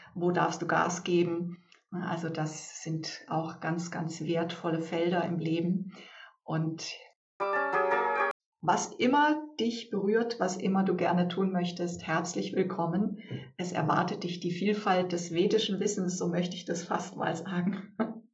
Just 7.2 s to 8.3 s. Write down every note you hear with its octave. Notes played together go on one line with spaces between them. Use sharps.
G3 D6 E6
C#4 A5
F#3 C#4 G4 G#4
A#3 C#4 G#4 A#4
G4 C#5 G5